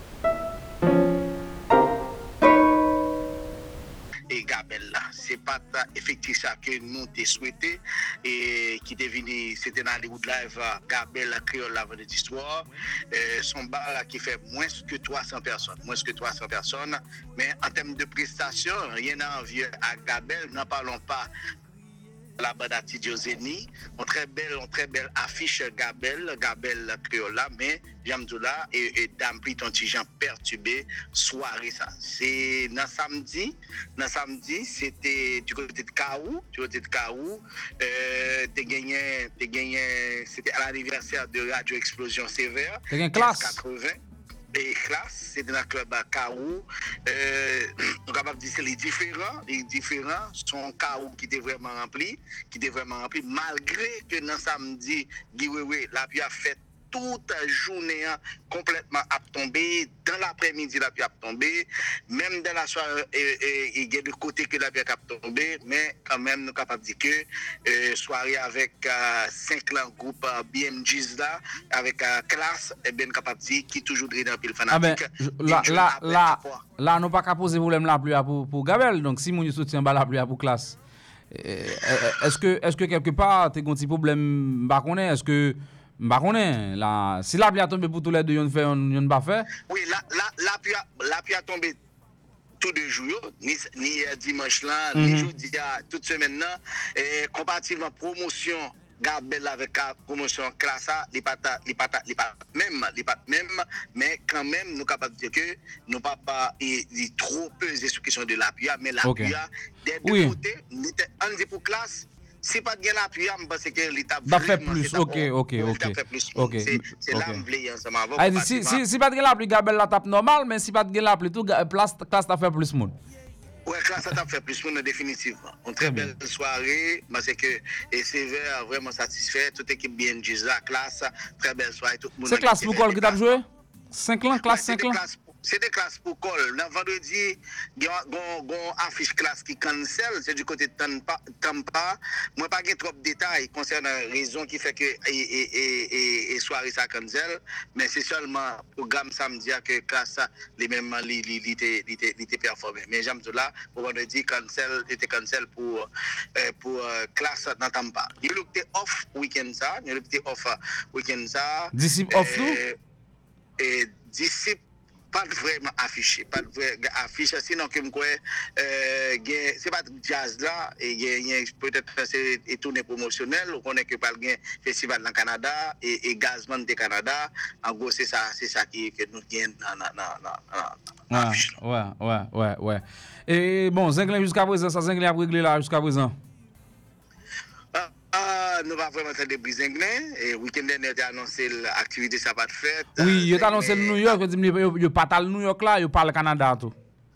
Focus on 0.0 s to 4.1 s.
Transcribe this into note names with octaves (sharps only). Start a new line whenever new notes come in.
E5
F3 C#4
C4 G4 A#4 F5 A#5
D#4 B4 C#5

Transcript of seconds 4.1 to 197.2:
et Gabel là. C'est pas effectivement ça que nous t'ai souhaité et qui venu, c'était dans les routes live à Gabel à Créole la vendredi soir. Euh, son bar là qui fait moins que 300 personnes, moins que 300 personnes. Mais en termes de prestations, rien à envier à Gabel, n'en parlons pas la Badati Diozeni, une très belle, une très belle affiche Gabel, Gabel Créola, mais Jamdoula et, et Dampli ton petit Jean perturbé, soirée ça. C'est dans samedi, dans samedi, c'était du côté de Kaou, du côté de Kaou, euh, t'es gagné, t'es gagné, c'était à l'anniversaire de Radio Explosion Sévère. T'as gagné classe. 80 et classe, c'est dans le club à Kaou. Euh, on est capable de dire que les différents, les différents sont Kaou qui était vraiment rempli, qui était vraiment rempli, malgré que dans samedi, Guy Wewe, la pluie a fait toute jounen an, kompletman ap tombe, dan l'apremidi la pi ap tombe, menm dan la soare, e gen de kote ke la pi ap tombe, men kanmen nou kapap di ke, euh, soare avèk 5 euh, lan goup BMGs la, avèk klas, euh, e ben kapap di ki toujou dre dan pil fanatik. Ah ben, la, la, la, la nou pa kapose volem la plu apou pou Gabel, donk si moun yo soutien ba la plu apou klas, eh, eh, eh, eske, eske kelke pa te gonti problem bakonè, eske Mba konen, la, si la pli a tombe pou tou lè dè yon fè, yon, yon ba fè? Oui, la, la, la, pli a, la pli a tombe tout de jou yo, ni, ni eh, dimanche lan, mm -hmm. ni mhm. joudi ya, ah, tout semen nan, e, kompativeman promosyon Garbel la vek ka promosyon klasa, li pata, li pata, li pata mèm, li pata mèm, men kan mèm nou kapap diyo ke nou pa pa e, li tro peze sou kisyon de la pya, men la okay. pya, de, de oui. kote, an di pou klas, si pat gen apuy am ba se ke li tap da bon. fe plus ok ok ok. ok. Se la m vle yon seman avon si pat gen apuy gabel la tap normal men si pat gen apuy tou klas ta fe plus moun. Ouè, klas sa tap fè plus moun nou definitivman. On tre bel soare, mase ke eseve a vreman satisfè, tout ekip BNJ la klas, tre bel soare, tout moun... Se klas pou kol ki tap jwè? 5 lan, klas 5 lan? Se de klas pou kol. Nan vendredi, gon afish klas ki kansel, se di kote Tampa. Mwen pa gen trop detay konsen rezon ki feke e swari sa kansel, men se solman program samdia ke klas sa li menman li te performe. Men jam zou la, pou vendredi kansel, li te kansel pou klas nan Tampa. Yo luk te off weekend sa, yo luk te off weekend sa. Disip off nou? Disip pat vremen afishe, pat vremen afishe, sinon ke mkwe, euh, gen, se pat jazz la, e gen, gen, peut-et se etoune promosyonel, ou konen ke pal gen festival nan Kanada, e, e gazman de Kanada, an go se sa, se sa ki nou gen nan, nan, nan, nan, nan. Ouè, ouè, ouè, ouè, ouè. E bon, zenglen jusqu'a prezant, sa zenglen ap regle la jusqu'a prezant. nou va vreman tan de Brizengnen, e eh, wikend den yo te anonsel aktivite sa pat fèt. Oui, yo te anonsel New York, yo patal New York la, yo pal Kanada an tou.